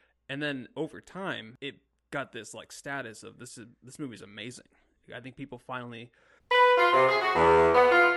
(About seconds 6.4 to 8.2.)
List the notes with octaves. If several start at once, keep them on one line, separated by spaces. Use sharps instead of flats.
B4
F4
C3
G#4
F#4
E2
B3
F4